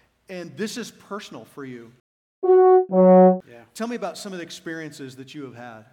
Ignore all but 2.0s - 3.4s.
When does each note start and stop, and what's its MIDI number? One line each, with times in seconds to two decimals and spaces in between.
2.44 2.76 66
2.92 3.28 54